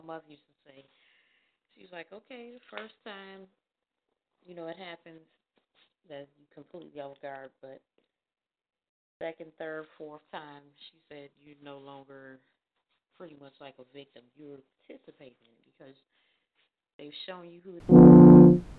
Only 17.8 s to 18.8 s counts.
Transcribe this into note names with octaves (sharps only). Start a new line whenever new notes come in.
D3 F3 B3